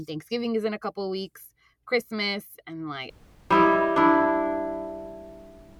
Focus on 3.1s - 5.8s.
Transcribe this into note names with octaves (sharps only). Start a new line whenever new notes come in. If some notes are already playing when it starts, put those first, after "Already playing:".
G3 E4 D#5
D4 E4